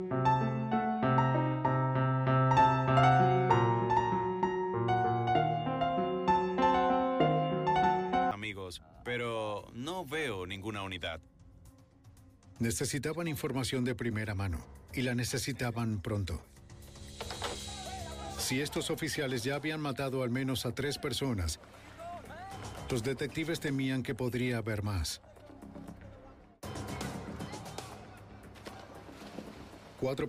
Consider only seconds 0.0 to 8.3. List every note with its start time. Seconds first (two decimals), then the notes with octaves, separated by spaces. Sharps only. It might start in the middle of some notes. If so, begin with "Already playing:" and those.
Already playing: F#3
0.11 C3
0.25 A5
0.41 A3
0.71 A3 F#5
1.03 C3
1.18 A#5
1.34 D#4
1.64 C3 A#5
1.95 C3
2.27 C3
2.51 A#5
2.57 C3 A5
2.88 C3
2.97 F5
3.03 F#5
3.20 F#3
3.50 A#2 A#5
3.81 F#3
3.90 A5
3.97 A#5
4.12 F#3
4.43 F#3 A#5
4.74 A#2
4.88 F#5
5.04 A#2
5.27 F#5
5.35 D#3 F5
5.66 C4
5.81 F5
5.97 F#3
6.28 F#3 A5
6.58 C4 A5
6.74 F#5
6.89 C4
7.20 D#3 F5
7.51 F#3
7.67 A5
7.76 F#5
7.82 F#3 A5
8.13 C4 F#5